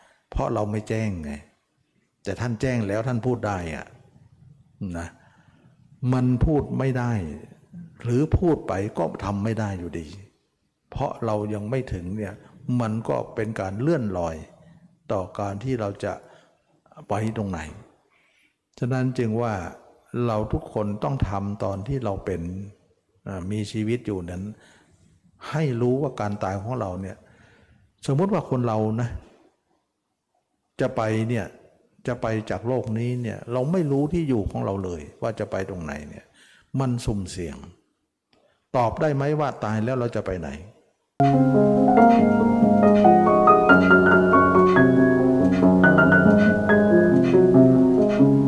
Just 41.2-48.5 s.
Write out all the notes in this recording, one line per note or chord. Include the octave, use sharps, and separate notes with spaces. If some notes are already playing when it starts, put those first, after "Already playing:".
Already playing: C#3 F5
C4
G#3
C4
F#5
A#3 F5
G#2
A#3
G#2
G#3 D#5
F3 F#5
G#3 C#6
G#3 D#6
F#2 F6
F#3 F6
F#6
F#3 F6
F#2 C#6
F#3 C#6
C3 G#6
C3
C4
F#2
F#2
D#3 F#6
F6
F#2
F#6
G#2
G#2
G#3 G#6
F3
C3
F#3
C3
C3
G#3
C#3